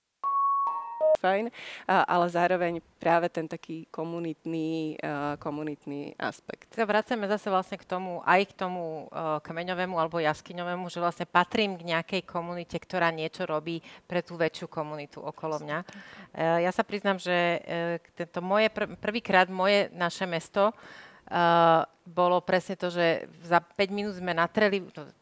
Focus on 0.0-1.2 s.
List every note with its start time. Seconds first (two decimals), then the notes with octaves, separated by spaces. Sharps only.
0.24 C#6
0.67 A#5
1.01 D#5